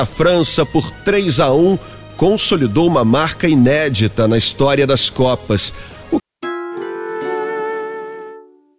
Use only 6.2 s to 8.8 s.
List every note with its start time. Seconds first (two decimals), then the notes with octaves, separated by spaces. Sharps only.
6.42 F4 E5 G#5
6.77 G4 A4 B4
7.21 D4 F#4